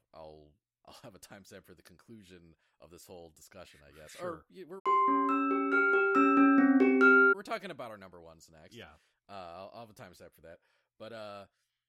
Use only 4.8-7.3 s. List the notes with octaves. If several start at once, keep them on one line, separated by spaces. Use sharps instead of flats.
G4 C6
C#4
C#4 E6
G4
G4 F6
G4
C#4 E6
C#4
C4
G4
G4 F6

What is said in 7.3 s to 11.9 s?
we're talking about our number ones next. Yeah. Uh, I'll, I'll have a time timestamp for that. But uh,